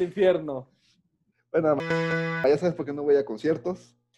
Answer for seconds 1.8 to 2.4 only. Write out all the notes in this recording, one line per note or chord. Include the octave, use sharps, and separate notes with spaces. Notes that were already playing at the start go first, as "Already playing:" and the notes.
Already playing: E3 B4
E3 B4
E3 B4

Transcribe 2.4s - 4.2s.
ya sabes por qué no voy a conciertos.